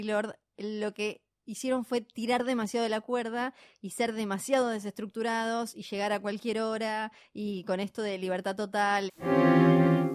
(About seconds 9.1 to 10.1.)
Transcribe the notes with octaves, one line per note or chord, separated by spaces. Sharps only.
D#3 E3 C4 C#4 F4 G4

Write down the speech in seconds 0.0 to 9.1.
Lord lo que hicieron fue tirar demasiado de la cuerda y ser demasiado desestructurados y llegar a cualquier hora y con esto de libertad total,